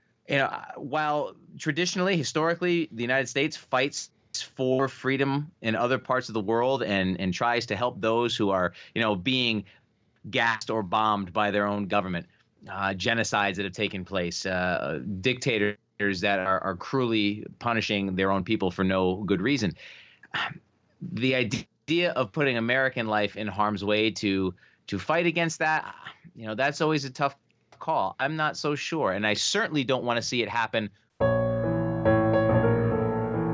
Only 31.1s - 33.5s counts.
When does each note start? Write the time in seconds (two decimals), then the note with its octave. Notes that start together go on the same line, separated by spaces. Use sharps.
31.20 A#1 C#5
31.63 E3
32.05 A2 C#5
32.33 C#5
32.49 A#1
32.54 C#5
32.63 A#4
32.91 A#1 A4
33.34 E3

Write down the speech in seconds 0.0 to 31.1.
you know, while traditionally, historically, the United States fights for freedom in other parts of the world and and tries to help those who are you know being gassed or bombed by their own government, uh, genocides that have taken place, uh, dictators that are, are cruelly punishing their own people for no good reason. The idea of putting American life in harm's way to to fight against that, you know, that's always a tough call. I'm not so sure, and I certainly don't want to see it happen